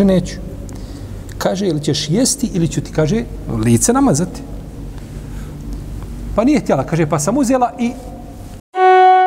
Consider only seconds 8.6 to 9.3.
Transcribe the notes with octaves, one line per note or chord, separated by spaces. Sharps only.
F#4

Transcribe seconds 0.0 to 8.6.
neću. Kaže, ili ćeš jesti ili ću ti, kaže, lice namazati. Pa nije htjela, kaže, pa sam uzela i